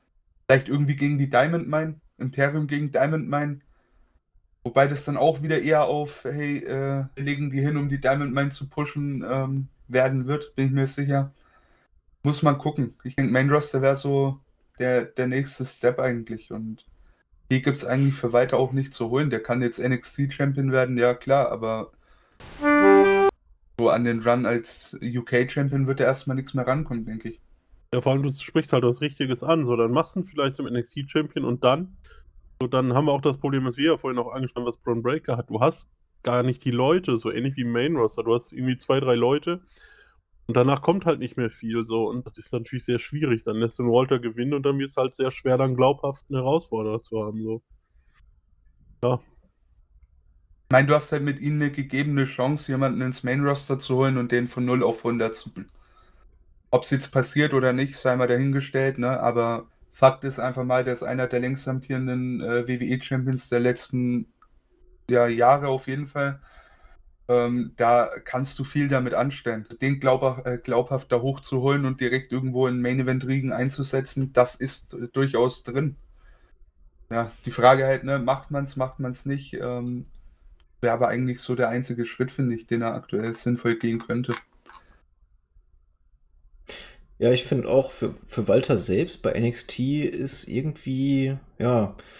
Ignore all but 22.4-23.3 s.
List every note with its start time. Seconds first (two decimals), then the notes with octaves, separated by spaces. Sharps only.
22.61 D4
22.81 G3
23.01 G4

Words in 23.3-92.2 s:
so an den Run als UK-Champion wird er erstmal nichts mehr rankommen, denke ich. Ja, vor allem, du sprichst halt was Richtiges an. So, dann machst du ihn vielleicht zum NXT-Champion und dann, dann haben wir auch das Problem, was wir ja vorhin auch angesprochen haben, was Braun Breaker hat. Du hast gar nicht die Leute, so ähnlich wie Main Roster. Du hast irgendwie zwei, drei Leute und danach kommt halt nicht mehr viel. So, und das ist natürlich sehr schwierig. Dann lässt du einen Walter gewinnen und dann wird es halt sehr schwer, dann glaubhaft eine Herausforderer zu haben. So. Ja. Meine, du hast halt mit ihnen eine gegebene Chance, jemanden ins Main Roster zu holen und den von 0 auf 100 zu. Ob es jetzt passiert oder nicht, sei mal dahingestellt, ne? Aber Fakt ist einfach mal, der ist einer der längst amtierenden äh, WWE-Champions der letzten ja, Jahre auf jeden Fall. Ähm, da kannst du viel damit anstellen. Den glaub, äh, glaubhaft da hochzuholen und direkt irgendwo in Main-Event-Riegen einzusetzen, das ist äh, durchaus drin. Ja, die Frage halt, ne, macht man es, macht man es nicht? Ähm, Wäre aber eigentlich so der einzige Schritt, finde ich, den er aktuell sinnvoll gehen könnte. Ja, ich finde auch für, für Walter selbst bei NXT ist irgendwie, ja,